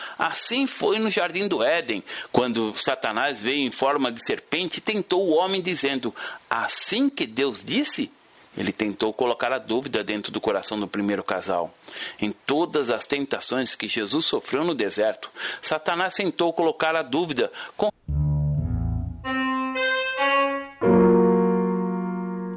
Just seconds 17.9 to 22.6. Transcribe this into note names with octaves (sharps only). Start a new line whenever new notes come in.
D2
A1 E2
C4
C5
C#4
F#3 A#3 F4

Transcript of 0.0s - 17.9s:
Assim foi no jardim do Éden, quando Satanás veio em forma de serpente e tentou o homem, dizendo: Assim que Deus disse? Ele tentou colocar a dúvida dentro do coração do primeiro casal. Em todas as tentações que Jesus sofreu no deserto, Satanás tentou colocar a dúvida com